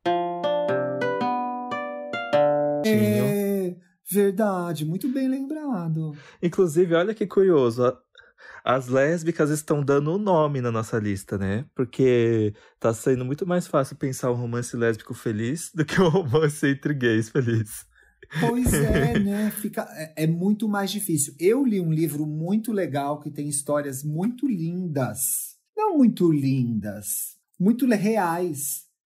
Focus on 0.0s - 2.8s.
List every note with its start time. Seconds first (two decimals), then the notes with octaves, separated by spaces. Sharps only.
0.06 F3
0.44 D4
0.68 C3
1.01 B4
1.21 B3
1.71 D5
2.13 F5
2.33 D3